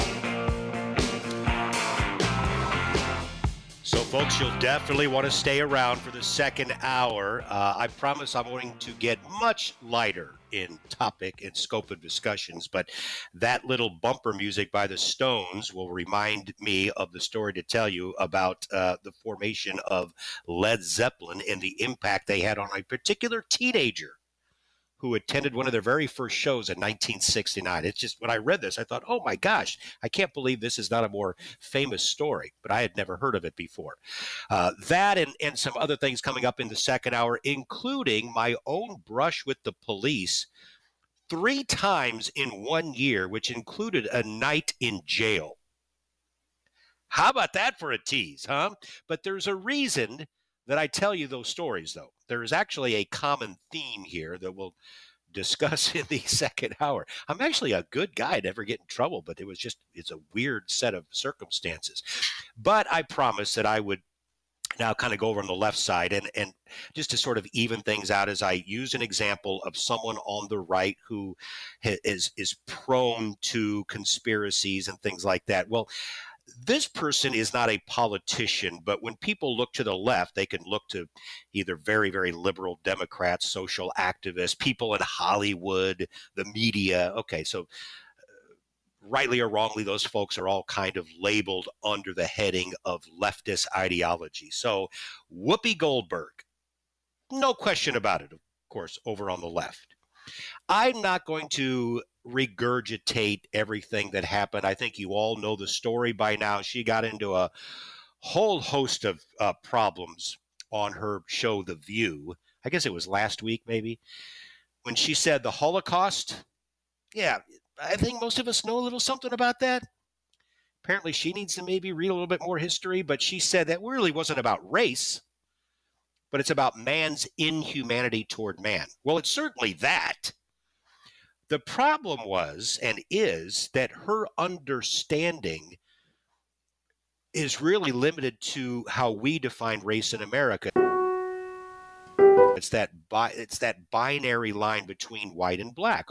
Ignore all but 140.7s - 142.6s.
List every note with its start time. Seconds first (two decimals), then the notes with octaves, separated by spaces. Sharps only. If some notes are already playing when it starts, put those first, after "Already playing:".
140.76 F#4
142.19 G4
142.37 B4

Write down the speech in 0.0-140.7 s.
Folks, you'll definitely want to stay around for the second hour. Uh, I promise I'm going to get much lighter in topic and scope of discussions, but that little bumper music by the Stones will remind me of the story to tell you about uh, the formation of Led Zeppelin and the impact they had on a particular teenager who attended one of their very first shows in 1969. It's just when I read this, I thought, oh my gosh, I can't believe this is not a more famous story, but I had never heard of it before. Uh, that and, and some other things coming up in the second hour, including my own brush with the police three times in one year, which included a night in jail. How about that for a tease, huh? But there's a reason that I tell you those stories, though. There is actually a common theme here that we'll discuss in the second hour. I'm actually a good guy, never get in trouble, but it was just, it's a weird set of circumstances. But I promised that I would now kind of go over on the left side and, and just to sort of even things out as I use an example of someone on the right who is is prone to conspiracies and things like that. Well, this person is not a politician, but when people look to the left, they can look to either very, very liberal Democrats, social activists, people in Hollywood, the media. Okay, so uh, rightly or wrongly, those folks are all kind of labeled under the heading of leftist ideology. So, Whoopi Goldberg, no question about it, of course, over on the left. I'm not going to regurgitate everything that happened. I think you all know the story by now. She got into a whole host of uh, problems on her show, The View. I guess it was last week, maybe, when she said the Holocaust. Yeah, I think most of us know a little something about that. Apparently, she needs to maybe read a little bit more history, but she said that really wasn't about race, but it's about man's inhumanity toward man. Well, it's certainly that. The problem was and is that her understanding is really limited to how we define race in America.